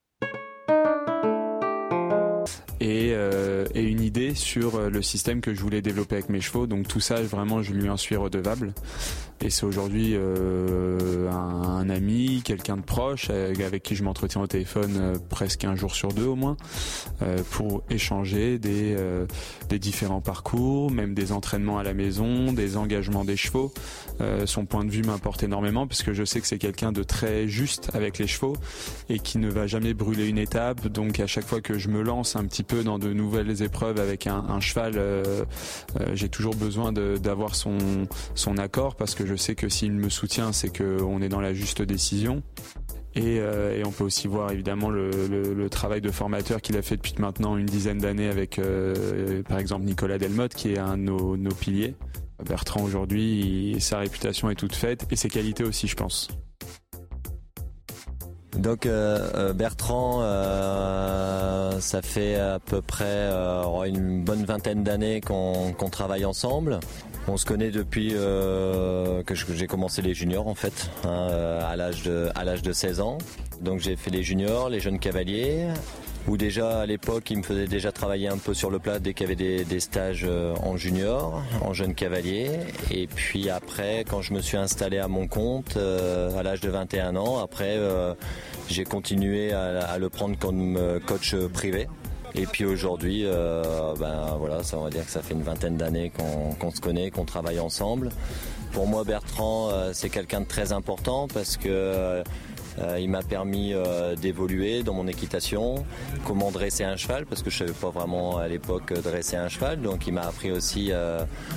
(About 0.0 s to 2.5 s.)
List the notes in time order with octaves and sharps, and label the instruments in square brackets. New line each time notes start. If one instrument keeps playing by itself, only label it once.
[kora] C#5
C#5
D#4
D4
E4
A3
G4
F3
G#3